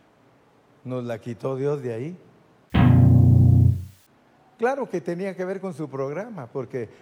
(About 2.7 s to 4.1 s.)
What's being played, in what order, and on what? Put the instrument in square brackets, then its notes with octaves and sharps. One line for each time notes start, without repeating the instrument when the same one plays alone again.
[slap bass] F#2 B2 D3 F3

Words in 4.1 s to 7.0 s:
Claro que tenía que ver con su programa, porque